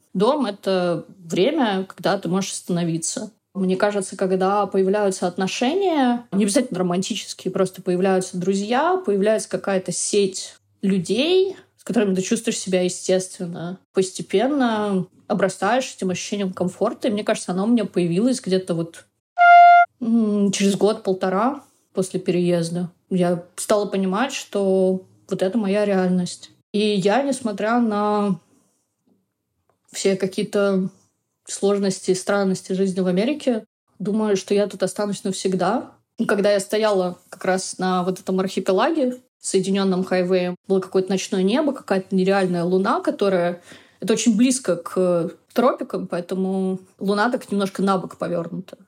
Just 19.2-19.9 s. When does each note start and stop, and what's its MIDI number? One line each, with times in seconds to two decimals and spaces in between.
19.39 19.82 77